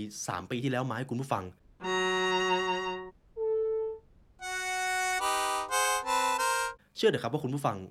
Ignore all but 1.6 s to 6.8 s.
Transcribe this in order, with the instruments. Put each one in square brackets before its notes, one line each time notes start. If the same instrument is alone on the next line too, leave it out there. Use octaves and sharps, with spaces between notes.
[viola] F#3 A#5
[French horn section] A4
[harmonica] F#4 F#5
D#4 G4 B4
G#4 C5 F#5
C4 B4 A5
A#4 C5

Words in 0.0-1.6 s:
3 ปีที่แล้วมาให้คุณผู้ฟัง